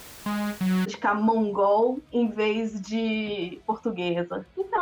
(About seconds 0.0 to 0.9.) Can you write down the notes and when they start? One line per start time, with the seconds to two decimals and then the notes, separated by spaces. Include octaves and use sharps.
0.26 G#3
0.61 F#3